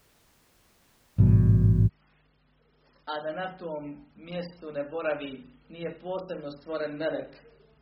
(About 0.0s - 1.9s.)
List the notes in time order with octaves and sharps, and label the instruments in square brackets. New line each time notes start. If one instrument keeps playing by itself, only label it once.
[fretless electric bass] A1 G#2 B2 G3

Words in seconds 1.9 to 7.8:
a da na tom mjestu ne boravi, nije posebno stvoren melek